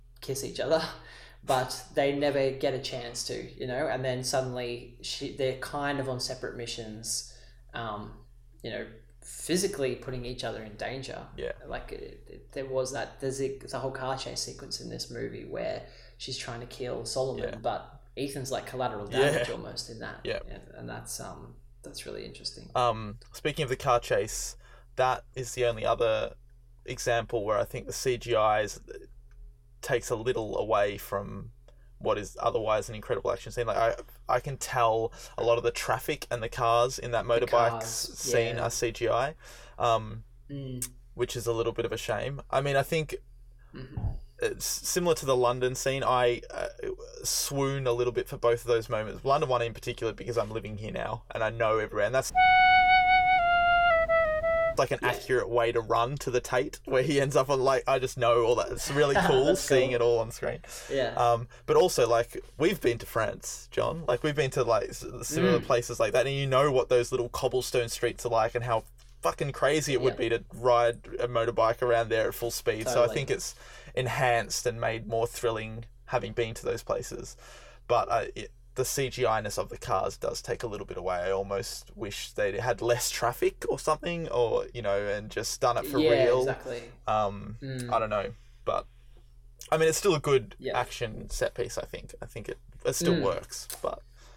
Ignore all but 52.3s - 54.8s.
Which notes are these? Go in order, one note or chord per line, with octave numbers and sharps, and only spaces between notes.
F#5
F5
E5
E5
D#5
E5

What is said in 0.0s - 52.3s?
kiss each other, but they never get a chance to, you know, and then suddenly she, they're kind of on separate missions, um, you know. Physically putting each other in danger. Yeah. Like it, it- there was that. There's a, a whole car chase sequence in this movie where she's trying to kill Solomon, Yeah. but Ethan's like collateral damage Yeah. almost in that. Yeah. and, and that's um that's really interesting. Um, speaking of the car chase, that is the only other example where I think the CGI is, takes a little away from what is otherwise an incredible action scene. Like I, I can tell a lot of the traffic and the cars in that motorbike scene yeah. are CGI, um, Mm. which is a little bit of a shame. I mean, I think. Mm-hmm. It's similar to the London scene. I uh, swoon a little bit for both of those moments. London one in particular because I'm living here now and I know everywhere, and that's